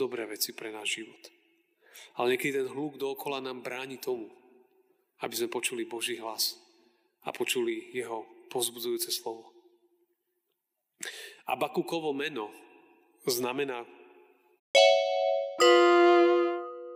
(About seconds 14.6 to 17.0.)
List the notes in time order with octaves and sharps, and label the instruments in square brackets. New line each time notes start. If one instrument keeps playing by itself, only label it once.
[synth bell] C#5 E5 F#5
[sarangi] F4 [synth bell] B4 D#6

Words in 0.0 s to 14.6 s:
dobré veci pre náš život. Ale niekedy ten hluk dookola nám bráni tomu, aby sme počuli Boží hlas a počuli jeho pozbudzujúce slovo. A Bakukovo meno znamená